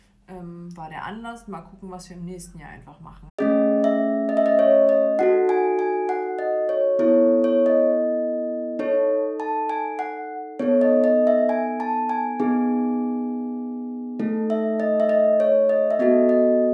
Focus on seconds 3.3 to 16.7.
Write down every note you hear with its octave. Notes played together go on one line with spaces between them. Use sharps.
A3 C#4 G#4 D#5
E5
D#5
E5
D#5
C#5
D#5
D#4 F#4 A4 F#5
G#5
G#5
F#5
D#5
C#5
B3 E4 A4 C#5
C#5
D#5
D#4 A4 C#5
A5
G#5
F#5
B3 D#4 A4 C#5
D#5
D#5
E5
G#5
A5
G#5
B3 D#4 G#4
A3 D#4 A4
E5
D#5
E5
D#5
C#5
D#5
E5
B3 F#4 A4 D#5
D#5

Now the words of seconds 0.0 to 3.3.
ähm, war der Anlass. Mal gucken, was wir im nächsten Jahr einfach machen.